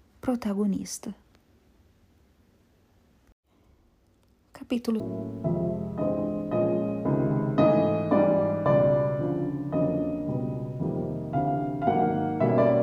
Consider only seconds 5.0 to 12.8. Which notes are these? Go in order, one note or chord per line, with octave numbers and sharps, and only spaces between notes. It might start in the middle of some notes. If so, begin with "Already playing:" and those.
Already playing: A2 F#3 A#3 C#4 E5
F2 C3 F3 G#3 E5
G2 E3 G#3 C4 D#5
A#2 F3 G#3 C#4 D#5
C#2 C3 D#3 G#3
G#2 E3 A3 D#5
G#2 E3 G3 D5
C#2 B2 G3 D5
D2 C#3 F3
F2 D3 F#3 A#3 C#4 D#5
C#2 B2 G3 B3
F2 C3 D#3 G3 A#3
D2 C3 E3 F5
F5
G#2 D#3 F#3 A#3 F#5
B2 G3 A#3 C#4 E5
D5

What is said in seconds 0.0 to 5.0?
protagonista. Capítulo